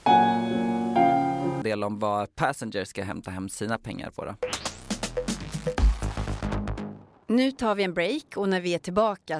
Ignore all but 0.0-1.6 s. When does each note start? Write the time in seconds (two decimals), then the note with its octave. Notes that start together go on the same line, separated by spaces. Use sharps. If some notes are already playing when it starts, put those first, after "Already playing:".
0.06 A#2 F#3 F#5 G#5
0.51 A#2 F#3
0.96 C#3 F3 F5 G5
1.40 C#3 F3